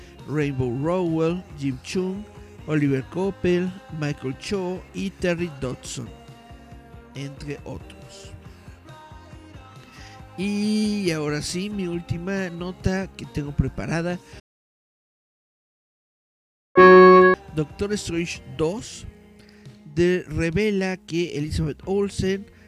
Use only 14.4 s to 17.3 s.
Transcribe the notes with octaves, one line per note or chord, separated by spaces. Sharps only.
F#3 C#5